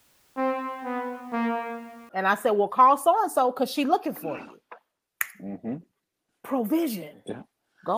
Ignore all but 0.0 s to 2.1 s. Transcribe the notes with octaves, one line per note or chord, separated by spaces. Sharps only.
C4
B3
A#3